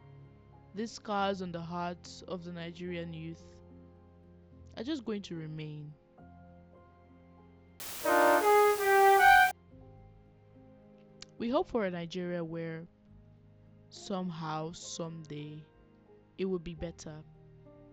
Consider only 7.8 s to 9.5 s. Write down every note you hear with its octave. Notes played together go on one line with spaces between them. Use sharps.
D4 D#4 F4 A#4 D5
G#4
G4
F#5 G5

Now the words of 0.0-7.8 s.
these scars on the hearts of the Nigerian youth are just going to remain.